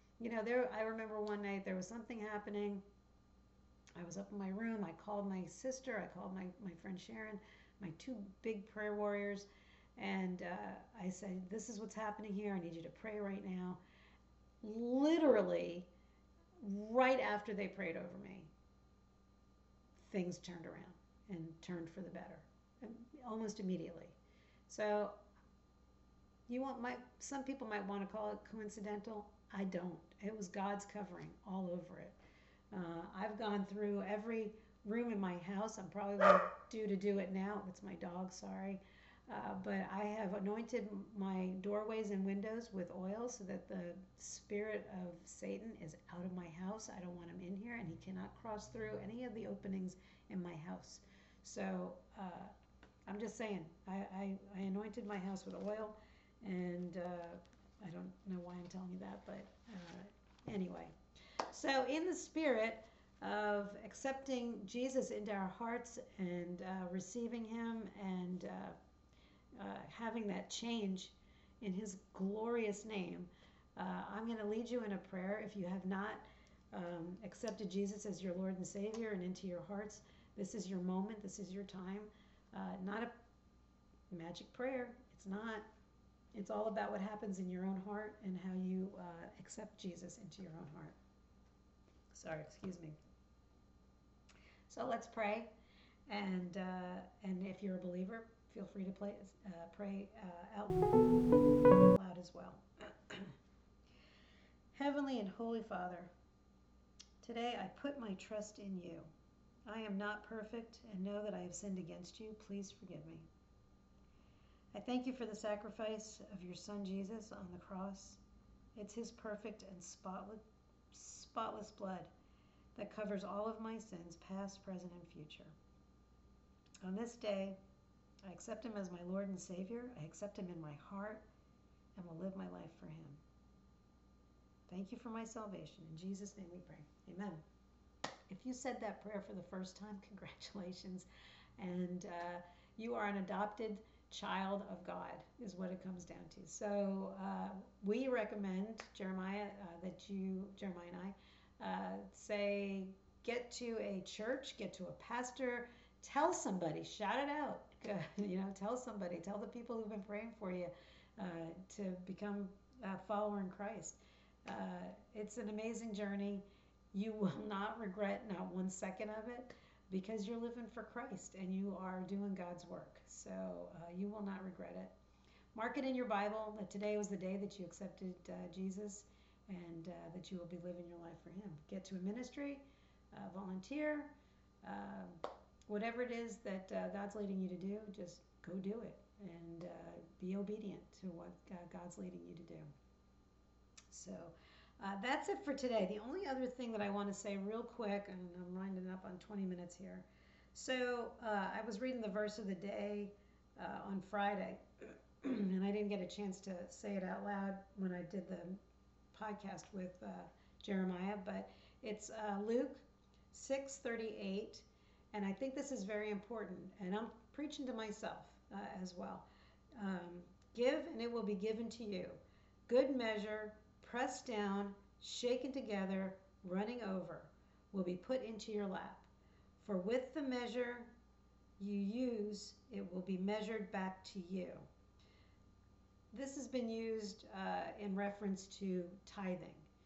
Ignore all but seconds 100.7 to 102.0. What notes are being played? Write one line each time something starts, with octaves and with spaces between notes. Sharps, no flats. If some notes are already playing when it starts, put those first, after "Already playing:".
Already playing: E3 F#4
G#4
B3 A4
D4 B4
B4
F#3 C#5